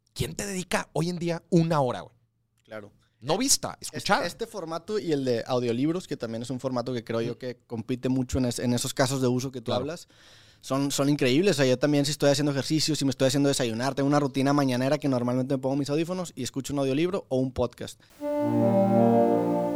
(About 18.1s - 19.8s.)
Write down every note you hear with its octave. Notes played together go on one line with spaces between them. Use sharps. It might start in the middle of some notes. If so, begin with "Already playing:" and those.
D4
A#2
G3
A#2
A#3
D4
F3
D4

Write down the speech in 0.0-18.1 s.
¿Quién te dedica hoy en día una hora, güey? claro. No vista, escuchada. este formato y el de audiolibros, que también es un formato que creo yo que compite mucho en, es- en esos casos de uso que tú Claro. hablas, son, son increíbles. O sea, yo también si estoy haciendo ejercicio, si me estoy haciendo desayunar, tengo una rutina mañanera que normalmente me pongo mis audífonos y escucho un audiolibro o un podcast.